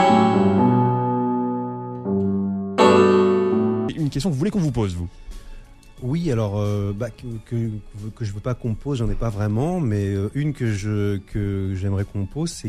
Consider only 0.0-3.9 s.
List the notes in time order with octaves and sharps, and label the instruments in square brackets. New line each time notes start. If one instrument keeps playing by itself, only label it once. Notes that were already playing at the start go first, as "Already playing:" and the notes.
Already playing: [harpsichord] F#3 C#4 E4 G4 C#5
[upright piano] A2
G2
B2
G2
[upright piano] G2 [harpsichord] B2 A3 D4
[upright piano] A2